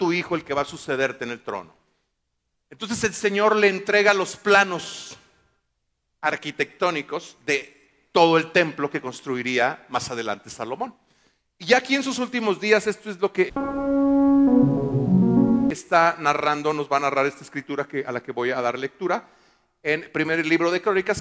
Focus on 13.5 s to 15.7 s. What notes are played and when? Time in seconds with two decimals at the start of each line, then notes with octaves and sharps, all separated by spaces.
13.56 C#4
14.47 B3
14.63 C#3
14.77 C#3
14.92 B2
15.07 F#3
15.22 A#3
15.37 C#4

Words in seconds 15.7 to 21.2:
está narrando, nos va a narrar esta escritura que, a la que voy a dar lectura. En primer libro de Crónicas,